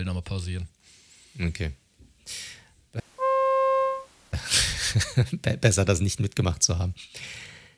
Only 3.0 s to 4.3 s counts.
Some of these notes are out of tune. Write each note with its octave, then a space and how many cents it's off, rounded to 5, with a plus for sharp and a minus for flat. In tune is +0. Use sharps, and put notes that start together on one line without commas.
C5 +30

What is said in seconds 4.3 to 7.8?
Besser, das nicht mitgemacht zu haben.